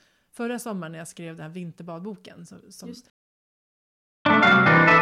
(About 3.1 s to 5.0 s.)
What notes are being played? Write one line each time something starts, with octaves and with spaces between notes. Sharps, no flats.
A3 D4
C2 F#3 G3 F#4 F5
E3 A#3 C4 D4 D#4
D4 A4 B4 E5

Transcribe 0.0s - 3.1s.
Förra sommaren när jag skrev den här vinterbadboken så, som,